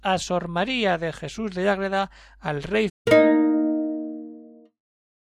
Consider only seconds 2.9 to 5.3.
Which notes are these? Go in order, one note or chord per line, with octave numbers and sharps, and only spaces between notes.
A#3 D#4